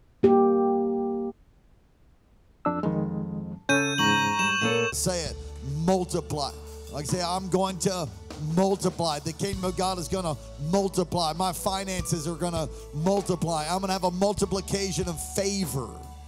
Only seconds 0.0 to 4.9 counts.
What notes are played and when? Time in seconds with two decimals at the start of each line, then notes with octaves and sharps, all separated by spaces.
0.23 A#3 G4
2.65 F2 D4 E6
2.83 F2 D#3 G#3
3.69 C#3 C#4 A4 G6 D#7
3.98 E2 G#2 A#5 C#6 F#7
4.39 G3 E7
4.61 A#2 A#3 A4 C#5